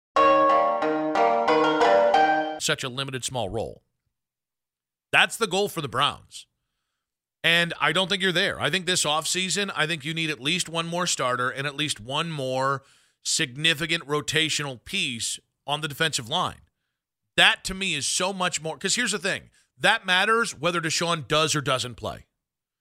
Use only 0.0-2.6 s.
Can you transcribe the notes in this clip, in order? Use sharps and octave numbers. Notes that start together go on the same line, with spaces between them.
D#3 C#5
G3 A#3
D#3
G3 A#3
D#3 B4
A#4
G3 A#3 B4
D#3 G5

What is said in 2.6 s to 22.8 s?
such a limited small role. That's the goal for the Browns. And I don't think you're there. I think this offseason, I think you need at least one more starter and at least one more significant rotational piece on the defensive line. That to me is so much more. Because here's the thing that matters whether Deshaun does or doesn't play.